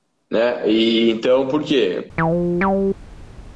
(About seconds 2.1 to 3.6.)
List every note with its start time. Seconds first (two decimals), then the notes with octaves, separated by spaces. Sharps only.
2.18 E3
2.32 F3
2.61 G3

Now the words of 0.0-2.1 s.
Né? E então, por quê?